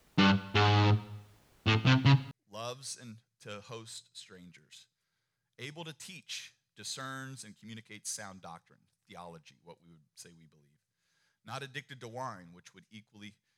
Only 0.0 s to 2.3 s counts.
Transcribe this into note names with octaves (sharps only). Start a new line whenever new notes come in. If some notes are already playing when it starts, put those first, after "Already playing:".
G2
G#2
A2
C3
C#3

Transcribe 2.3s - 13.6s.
loves and to host strangers, able to teach, discerns, and communicates sound doctrine, theology, what we would say we believe. Not addicted to wine, which would equally